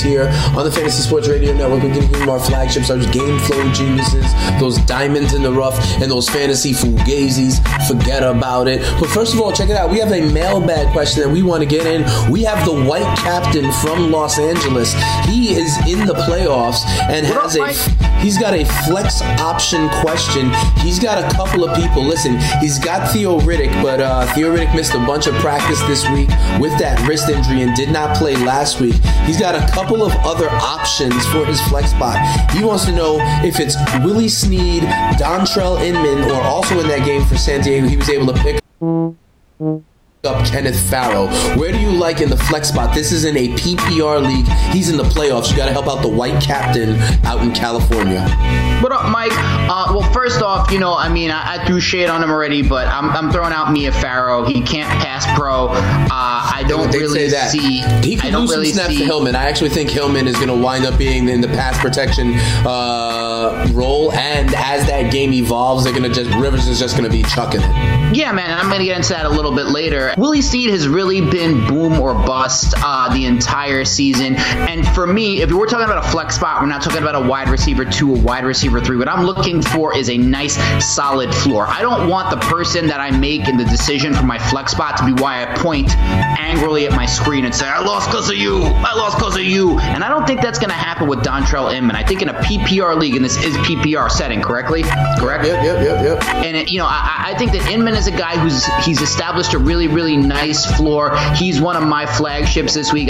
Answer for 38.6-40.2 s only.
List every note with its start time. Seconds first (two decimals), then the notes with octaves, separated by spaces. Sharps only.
38.82 E3
39.61 D#3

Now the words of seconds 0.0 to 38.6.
here on the Fantasy Sports Radio Network, we're gonna give our flagships, those game flow geniuses, those diamonds in the rough, and those fantasy fugazis. Forget about it. But first of all, check it out. We have a mailbag question that we want to get in. We have the white captain from Los Angeles. He is in the playoffs and What up, has a Mike? He's got a flex option question. He's got a couple of people. Listen, he's got Theo Riddick, but uh, Theo Riddick missed a bunch of practice this week with that wrist injury and did not play last week. He's got a couple of other options for his flex spot. He wants to know if it's Willie Snead, Dontrelle Inman, or also in that game for San Diego, he was able to pick